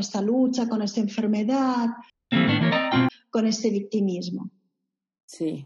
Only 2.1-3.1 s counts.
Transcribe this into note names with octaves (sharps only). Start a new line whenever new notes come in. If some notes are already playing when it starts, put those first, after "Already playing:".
E3 G3 A3 A#3 C4
A2 D#3 B3 D4
E3 A#3 A#4 C#5
C4 D5 D#5 G5 A#5
B2 G#3 C4 F4 G5